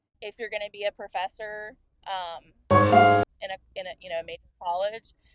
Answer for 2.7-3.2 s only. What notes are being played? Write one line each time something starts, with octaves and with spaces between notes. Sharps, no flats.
G#2 C#5
G#3 F5